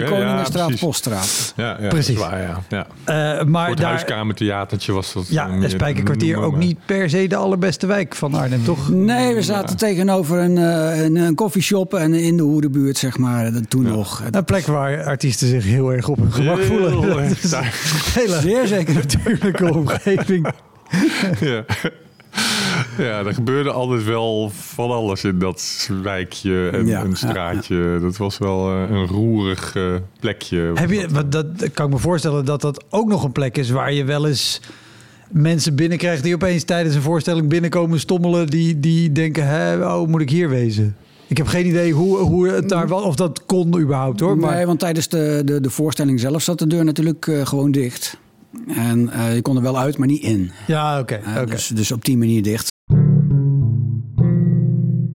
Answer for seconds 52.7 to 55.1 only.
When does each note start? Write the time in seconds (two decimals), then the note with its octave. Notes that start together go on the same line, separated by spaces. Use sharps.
52.90 A#2 D3 F3 F#3
53.30 C#3
53.62 A2
54.18 B2 D#3 F3